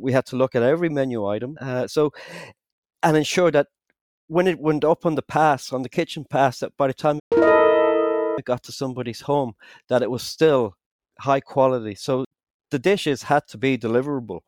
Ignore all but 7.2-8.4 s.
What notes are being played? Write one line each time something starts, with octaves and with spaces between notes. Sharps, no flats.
A#4
E4
D#5
A4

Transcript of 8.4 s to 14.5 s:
it got to somebody's home, that it was still high quality. So the dishes had to be deliverable.